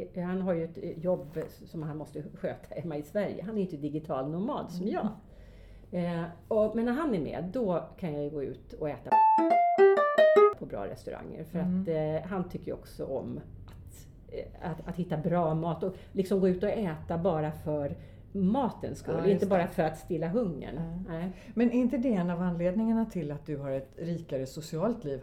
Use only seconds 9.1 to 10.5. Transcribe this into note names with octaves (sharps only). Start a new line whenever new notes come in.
A5
E4
F5
G4
D5
D#5
G#4